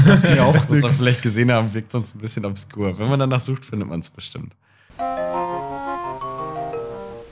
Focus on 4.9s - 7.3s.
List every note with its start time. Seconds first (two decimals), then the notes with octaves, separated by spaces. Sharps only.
4.99 C4 F5
5.17 F3 D#5
5.34 F4 A#5
5.51 C#3
5.69 C#4
5.86 F4
6.04 C3 A#5
6.21 C3 C#6
6.38 D#3 C#6
6.56 C3 F5
6.73 A#2 A#4
6.91 G3
7.08 A#2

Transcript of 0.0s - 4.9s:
mir auch Muss nix. vielleicht gesehen haben, wirkt sonst ein bisschen obskur. Wenn man danach sucht, findet man es bestimmt.